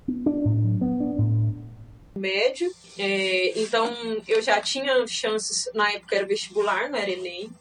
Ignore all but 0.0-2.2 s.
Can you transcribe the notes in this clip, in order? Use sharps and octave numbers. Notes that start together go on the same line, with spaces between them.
B3
D4
A2
F#3
B3
D4
A2